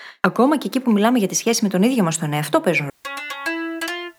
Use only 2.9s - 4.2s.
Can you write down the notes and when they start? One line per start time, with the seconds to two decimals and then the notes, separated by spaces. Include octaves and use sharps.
3.05 C#4
3.17 D4
3.30 C#4
3.46 E4
3.81 E4
3.88 F4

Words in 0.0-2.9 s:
Ακόμα και εκεί που μιλάμε για τη σχέση με τον ίδιο μας τον εαυτό παίζουν